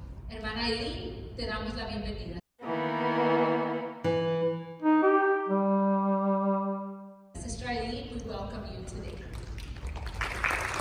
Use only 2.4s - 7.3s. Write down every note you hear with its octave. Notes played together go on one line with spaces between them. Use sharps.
D#3 E3 A#3 B3
E3
D#4
G4
G3